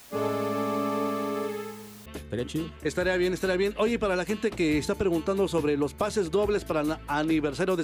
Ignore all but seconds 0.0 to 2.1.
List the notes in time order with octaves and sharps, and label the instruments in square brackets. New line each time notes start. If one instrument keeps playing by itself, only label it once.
[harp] A2 G#3 [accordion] A3 D5 [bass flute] C#4 [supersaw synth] G#4 A4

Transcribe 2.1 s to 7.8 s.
Estaría chido. Estaría bien, estaría bien. Oye, para la gente que está preguntando sobre los pases dobles para el aniversario de